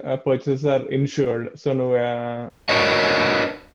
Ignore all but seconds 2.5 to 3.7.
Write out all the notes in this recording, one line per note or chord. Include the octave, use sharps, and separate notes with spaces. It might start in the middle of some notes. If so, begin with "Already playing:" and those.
D4 F#4 A#4 B4 C#5 D#5